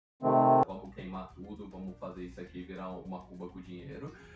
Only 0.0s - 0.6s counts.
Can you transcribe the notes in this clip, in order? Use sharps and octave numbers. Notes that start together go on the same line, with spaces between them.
C3 D#3 A3 C4